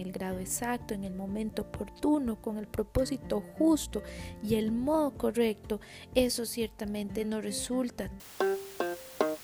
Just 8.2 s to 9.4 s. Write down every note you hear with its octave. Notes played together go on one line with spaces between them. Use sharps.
G3
F3
D#3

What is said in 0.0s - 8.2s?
el grado exacto, en el momento oportuno, con el propósito justo y el modo correcto, eso ciertamente no resulta